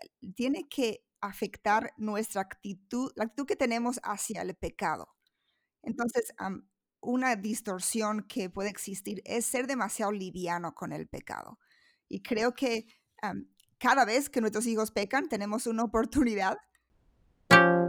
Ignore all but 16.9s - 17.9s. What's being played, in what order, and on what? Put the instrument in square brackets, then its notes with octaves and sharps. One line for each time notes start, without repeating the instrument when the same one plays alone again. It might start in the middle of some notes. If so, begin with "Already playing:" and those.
[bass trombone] F3 [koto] C#4 G4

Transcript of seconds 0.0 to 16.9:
tiene que afectar nuestra actitud, la actitud que tenemos hacia el pecado. Entonces, una distorsión que puede existir es ser demasiado liviano con el pecado. Y creo que cada vez que nuestros hijos pecan, tenemos una oportunidad